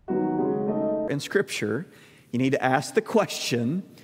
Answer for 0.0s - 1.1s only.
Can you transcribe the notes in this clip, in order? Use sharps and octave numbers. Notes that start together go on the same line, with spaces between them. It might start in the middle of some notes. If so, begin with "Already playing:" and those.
D#3 F#3 B3 F#4
C#3 G#3 C#4 F#4
A3 D#4 A4 D#5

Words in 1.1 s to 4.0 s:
in Scripture, you need to ask the question,